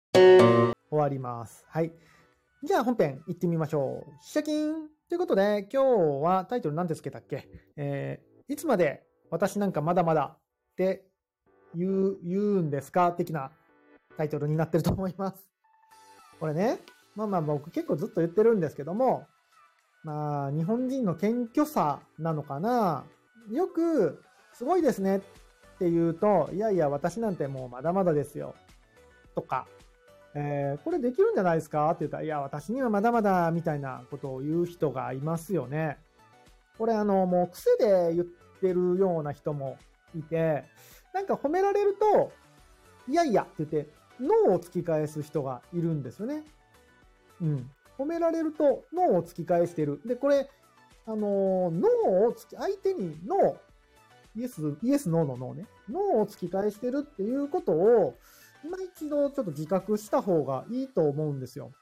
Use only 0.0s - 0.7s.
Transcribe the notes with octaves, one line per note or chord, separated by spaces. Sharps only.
F#3
A#2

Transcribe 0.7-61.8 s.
終わります。はい。じゃあ本編行ってみましょう。シャキーンということで、今日はタイトル何て付けたっけ？えー、いつまで私なんかまだまだって言う、言うんですか？的なタイトルになってると思います。これね、まあまあ僕結構ずっと言ってるんですけども、まあ、日本人の謙虚さなのかな。よく、すごいですねって言うと、いやいや、私なんてもうまだまだですよ。とか、えー、これできるんじゃないですかって言ったら、いや、私にはまだまだ、みたいなことを言う人がいますよね。これあの、もう癖で言ってるような人もいて、なんか褒められると、いやいやって言って、脳を突き返す人がいるんですよね。うん。褒められると脳を突き返してる。で、これ、あのー、脳を突き、相手に脳、イエス、イエス、ノーの脳ね。脳を突き返してるっていうことを、今一度ちょっと自覚した方がいいと思うんですよ。